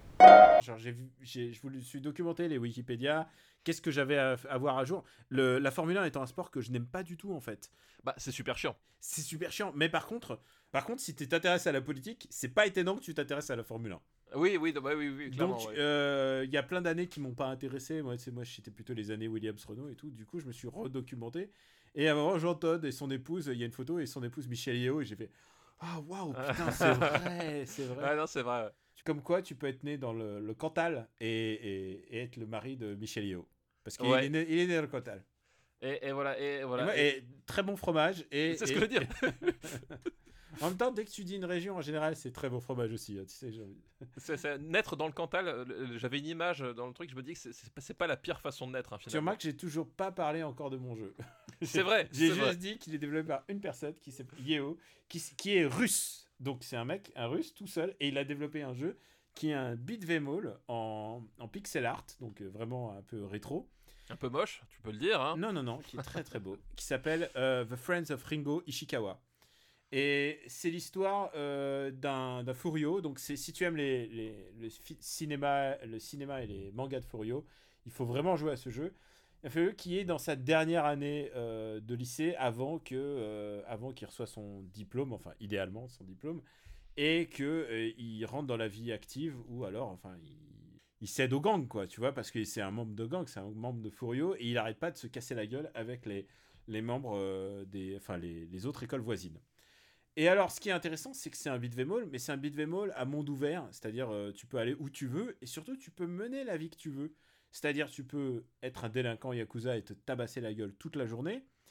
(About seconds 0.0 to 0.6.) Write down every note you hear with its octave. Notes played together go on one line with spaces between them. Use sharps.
D#5 F5 F#5